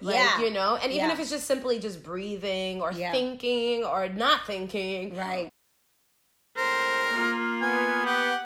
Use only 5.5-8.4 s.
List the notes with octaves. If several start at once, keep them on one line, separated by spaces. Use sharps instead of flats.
A2 G#3 C4 A#4 C5
A#3 F4
B3 G#5
G4 F#5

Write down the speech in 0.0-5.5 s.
Like, yeah. you know? And even yeah. if it's just simply just breathing or yeah. thinking or not thinking. Right.